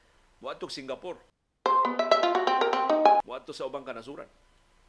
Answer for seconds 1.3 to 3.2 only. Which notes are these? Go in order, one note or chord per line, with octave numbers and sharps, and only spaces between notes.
C5
B3
E5
E5
F4
F#4
C4
A#4
C4
D#4
G#5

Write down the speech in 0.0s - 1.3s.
Wato Singapore,